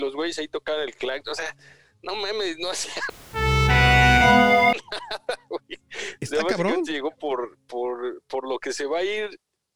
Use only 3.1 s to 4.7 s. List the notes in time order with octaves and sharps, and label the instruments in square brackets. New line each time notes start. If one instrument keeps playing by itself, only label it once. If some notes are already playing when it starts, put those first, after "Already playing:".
[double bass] C2 [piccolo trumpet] A4
[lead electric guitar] B2 B4 [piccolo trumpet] F#5
[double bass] G#3 B3 [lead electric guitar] F5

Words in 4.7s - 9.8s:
nada, güey. Está cabrón. Llegó por, por, por lo que se va a ir